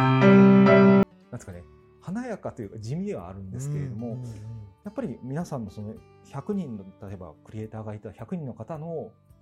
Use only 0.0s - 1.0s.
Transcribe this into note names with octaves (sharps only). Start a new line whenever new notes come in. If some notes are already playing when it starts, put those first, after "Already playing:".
Already playing: C3 G5
G3
G3 E5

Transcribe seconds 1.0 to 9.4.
ですかね、華やかというか地味ではあるんですけれども、うんうんうんやっぱり皆さんのその 100人の、例えばクリエイターがいた100人の方の、